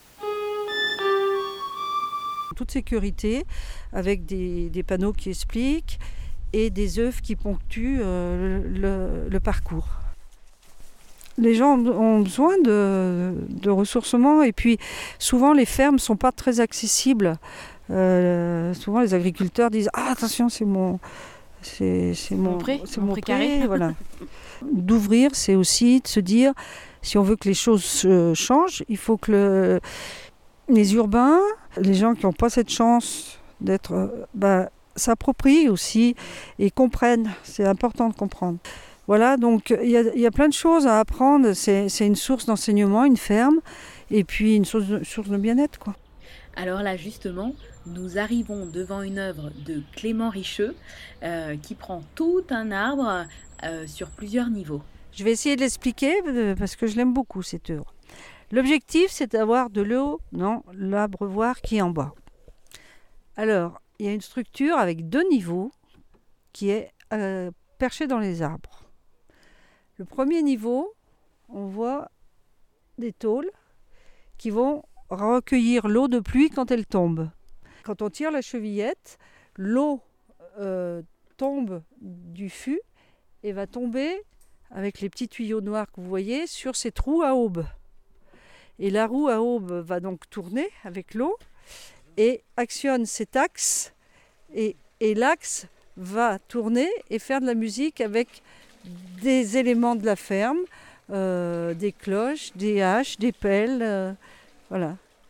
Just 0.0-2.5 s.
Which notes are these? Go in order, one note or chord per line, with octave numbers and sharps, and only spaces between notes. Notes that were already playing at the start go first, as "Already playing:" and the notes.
G#4
A6
G4
C#6
D6
D6